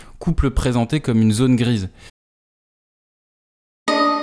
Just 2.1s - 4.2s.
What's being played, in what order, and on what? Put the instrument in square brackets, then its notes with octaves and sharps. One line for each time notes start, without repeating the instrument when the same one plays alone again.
[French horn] D4 [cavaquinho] D#5